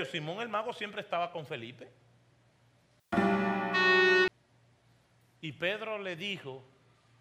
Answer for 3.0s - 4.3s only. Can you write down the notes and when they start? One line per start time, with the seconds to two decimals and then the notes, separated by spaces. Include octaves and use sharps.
3.12 B1 G3
3.73 F#4